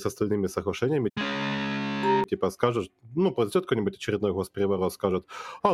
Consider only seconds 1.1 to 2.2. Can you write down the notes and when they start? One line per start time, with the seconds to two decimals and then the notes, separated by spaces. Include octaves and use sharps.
1.17 G#3 C#4
2.03 G4 A#5